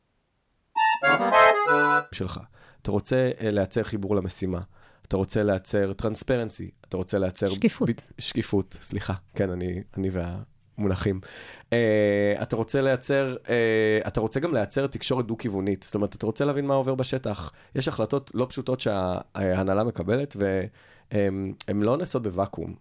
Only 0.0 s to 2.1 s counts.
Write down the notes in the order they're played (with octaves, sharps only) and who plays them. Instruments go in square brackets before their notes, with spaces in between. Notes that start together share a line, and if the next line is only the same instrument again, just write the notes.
[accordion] A5 A#5
E2 D3 C#5 F5 F6
G3 A#3 B3
A4 C5 D#5 E5 G#5 C6
G#4
D3 B4 E6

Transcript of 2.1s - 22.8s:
שלך. אתה רוצה אה, לייצר חיבור למשימה, אתה רוצה לייצר טרנספרנסי, אתה רוצה לייצר... שקיפות. ב... שקיפות, סליחה. כן, אני, אני והמונחים. Uh, אתה רוצה לייצר, uh, אתה רוצה גם לייצר תקשורת דו-כיוונית. זאת אומרת, אתה רוצה להבין מה עובר בשטח. יש החלטות לא פשוטות שההנהלה מקבלת, והן לא נעשות בוואקום.